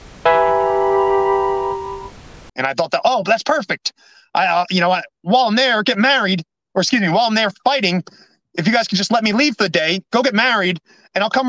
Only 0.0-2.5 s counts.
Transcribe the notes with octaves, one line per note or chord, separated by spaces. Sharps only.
G4 B4 E5 G#5 A#5 B5